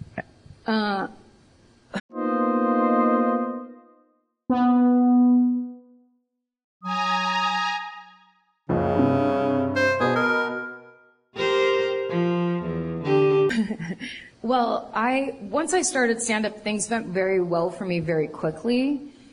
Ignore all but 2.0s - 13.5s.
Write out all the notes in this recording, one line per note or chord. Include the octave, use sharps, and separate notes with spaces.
A#3 B3 D#4 F4 C5 D#5
B3
F#3 G#5 A#5 D#6
F#1 C#2 C#3 F3
G2 C3
C5
B2 B3 G#4
A#4
G4 A#4 C5
F3
E2
D3 G4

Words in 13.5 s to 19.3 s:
well, I once I started stand up, things went very well for me very quickly,